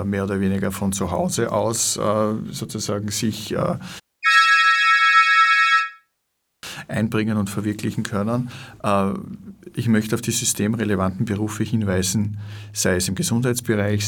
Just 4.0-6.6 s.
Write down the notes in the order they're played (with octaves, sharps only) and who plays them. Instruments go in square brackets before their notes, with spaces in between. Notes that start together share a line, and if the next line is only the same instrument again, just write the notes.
[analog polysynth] E6 G#6 A#6 C#7 D#7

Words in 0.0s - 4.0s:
mehr oder weniger von zu Hause aus äh, sozusagen sich äh,